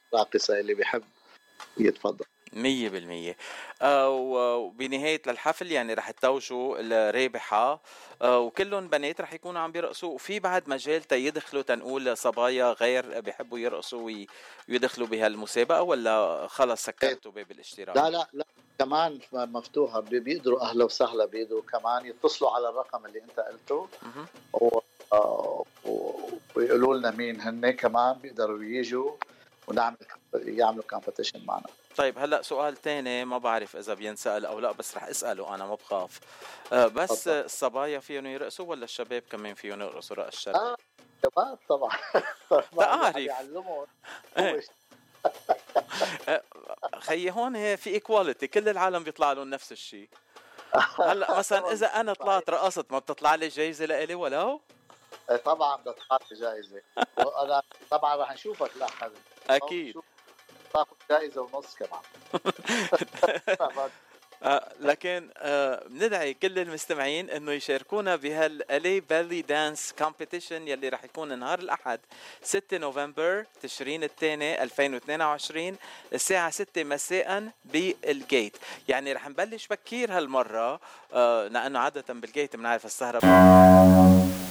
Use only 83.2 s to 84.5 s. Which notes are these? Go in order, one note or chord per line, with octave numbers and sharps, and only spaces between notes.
F#2